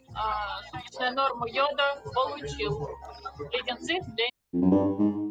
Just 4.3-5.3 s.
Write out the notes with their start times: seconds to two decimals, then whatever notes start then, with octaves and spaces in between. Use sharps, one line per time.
4.53 F2
4.62 F#2
4.72 G2
4.99 G#2